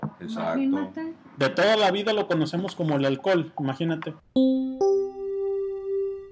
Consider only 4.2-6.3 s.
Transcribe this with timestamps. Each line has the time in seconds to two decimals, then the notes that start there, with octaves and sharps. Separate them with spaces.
4.36 C4
4.81 G4